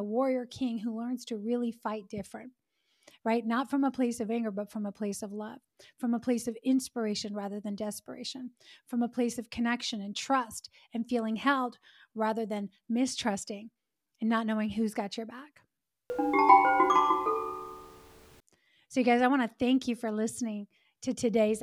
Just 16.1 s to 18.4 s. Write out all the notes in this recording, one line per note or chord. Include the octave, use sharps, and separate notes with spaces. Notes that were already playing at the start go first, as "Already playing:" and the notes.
Already playing: B4
D4
G4
A5
F#4 G5 B5
C5
F#4
D6
F#4 A5 C6
F#4
A4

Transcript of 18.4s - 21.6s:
So, you guys, I want to thank you for listening to today's